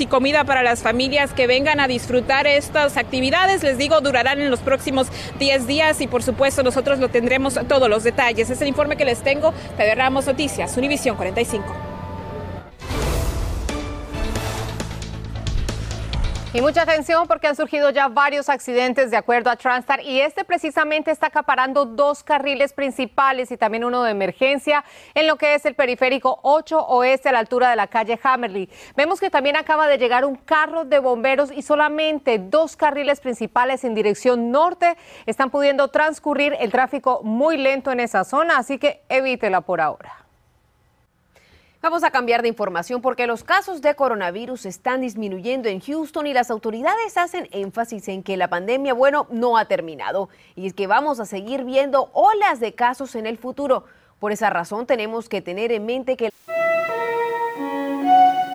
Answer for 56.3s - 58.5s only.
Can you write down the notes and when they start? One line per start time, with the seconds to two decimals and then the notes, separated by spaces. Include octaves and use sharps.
56.50 E5
56.92 A#4
57.57 C#4
58.04 F#5